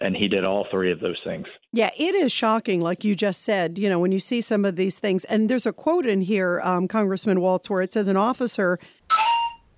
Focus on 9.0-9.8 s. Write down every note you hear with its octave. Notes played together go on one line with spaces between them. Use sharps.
E6
A5
A#5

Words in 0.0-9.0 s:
And he did all three of those things. Yeah, it is shocking, like you just said, you know, when you see some of these things. And there's a quote in here, um, Congressman Waltz, where it says an officer